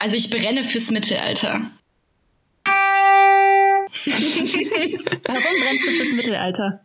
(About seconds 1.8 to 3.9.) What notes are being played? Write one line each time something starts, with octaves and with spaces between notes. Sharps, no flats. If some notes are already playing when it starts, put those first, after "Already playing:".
G4